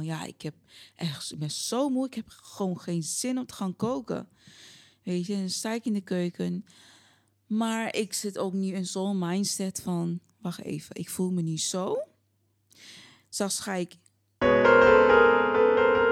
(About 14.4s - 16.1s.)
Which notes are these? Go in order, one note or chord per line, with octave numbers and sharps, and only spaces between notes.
B2 G#3 B4 C#5
A#4 C5
C5
A4 B4
G#4 A#4
A4 B4
A#4 C5
A#4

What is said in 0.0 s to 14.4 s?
ja, ik, heb echt, ik ben zo moe, ik heb gewoon geen zin om te gaan koken. Weet je, dan sta ik in de keuken. Maar ik zit ook nu in zo'n mindset van... wacht even, ik voel me nu zo. Zelfs ga ik